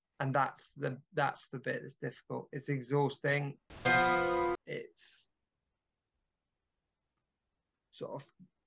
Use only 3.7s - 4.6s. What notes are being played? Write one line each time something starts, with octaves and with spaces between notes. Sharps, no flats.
F3 B3